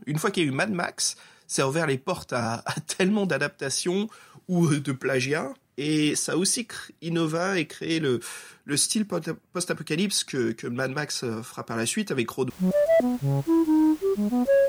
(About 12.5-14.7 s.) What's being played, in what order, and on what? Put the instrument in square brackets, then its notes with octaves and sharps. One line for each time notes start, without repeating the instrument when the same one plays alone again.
[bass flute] F#3
D5
E5
B3
C#3
E4
D#4
G4
G#3
B3
C#5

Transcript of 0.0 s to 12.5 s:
Une fois qu'il y a eu Mad Max, ça a ouvert les portes à, à tellement d'adaptations ou de plagiat. Et ça aussi innova et créé le, le style post- post-apocalypse que, que Mad Max euh, fera par la suite avec Road